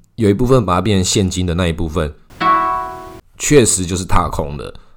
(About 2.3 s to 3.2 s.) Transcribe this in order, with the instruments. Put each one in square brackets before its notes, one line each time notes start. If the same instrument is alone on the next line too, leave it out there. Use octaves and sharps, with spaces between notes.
[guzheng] E4 F#4 E5